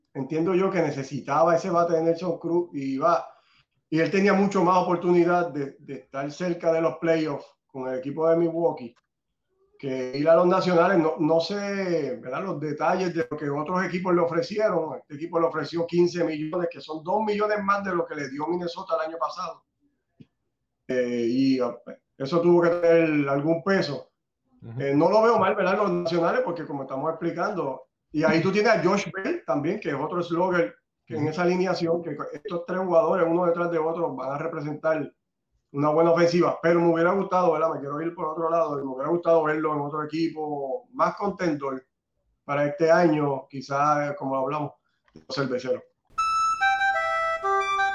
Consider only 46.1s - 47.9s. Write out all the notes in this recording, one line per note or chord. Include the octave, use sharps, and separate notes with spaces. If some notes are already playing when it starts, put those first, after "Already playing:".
E6
G5
G5
E5
G4
D6
G5